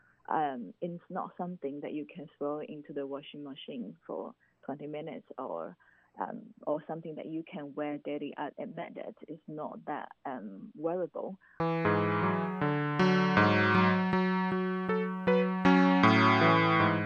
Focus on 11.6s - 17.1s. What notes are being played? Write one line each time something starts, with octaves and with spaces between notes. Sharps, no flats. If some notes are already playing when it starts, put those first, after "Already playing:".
Already playing: E3
G#2 G#4
F#3
D3
F#3
G#2
F#3
F#3
F#3
F#3 A4
F#3 B4
F#3 C#4
A2
E3
G#2